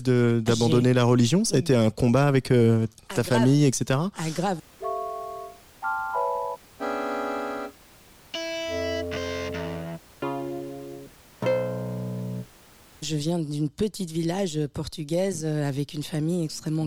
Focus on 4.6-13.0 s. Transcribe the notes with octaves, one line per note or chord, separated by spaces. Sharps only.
G4 A4 E5 F5 C#6
G5 A5 C6 D6 F6
B4 C#5 E5 G#5 A5 B5
B3 C#4 D4 G#4 E5 G5
E4
F2
C2 C5
E2
C#3 F4
B1 C5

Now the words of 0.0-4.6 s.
d'abandonner la religion? Ça a été un combat avec euh, ta famille, etc. Ah, grave,